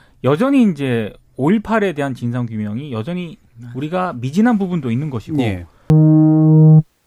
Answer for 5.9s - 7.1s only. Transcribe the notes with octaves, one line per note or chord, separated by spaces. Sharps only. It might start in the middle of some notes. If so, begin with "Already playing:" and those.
Already playing: D#3